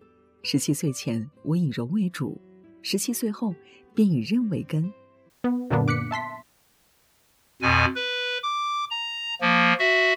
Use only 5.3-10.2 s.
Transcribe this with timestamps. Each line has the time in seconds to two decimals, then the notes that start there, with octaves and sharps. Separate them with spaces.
5.44 B3
5.70 F#2 A#2 D3 A#3 B3 D4
5.88 D6 F#6 B6 C#7
6.11 E5 A5 C6 B6
7.62 F2 B2 G#5
7.96 B4
8.43 D6
8.91 A#5
9.41 F3 A#3
9.79 F#4 E5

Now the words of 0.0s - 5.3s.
十七岁前我以柔为主，十七岁后便以韧为根。